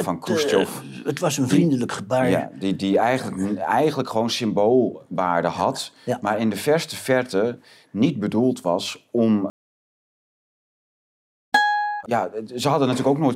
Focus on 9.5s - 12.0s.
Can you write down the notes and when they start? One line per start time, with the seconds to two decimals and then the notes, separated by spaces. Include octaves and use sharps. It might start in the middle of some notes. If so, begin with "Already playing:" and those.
11.54 G#5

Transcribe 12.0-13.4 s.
Ja, ze hadden natuurlijk ook nooit